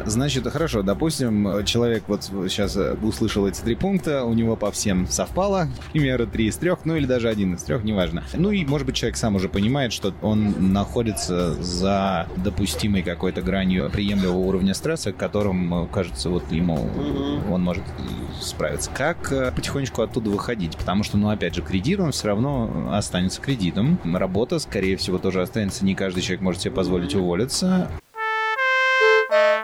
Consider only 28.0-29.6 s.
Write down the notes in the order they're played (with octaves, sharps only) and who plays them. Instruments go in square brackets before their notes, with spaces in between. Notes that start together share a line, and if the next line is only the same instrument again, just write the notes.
[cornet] A4
C5
[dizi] A4
[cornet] A3 [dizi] D#5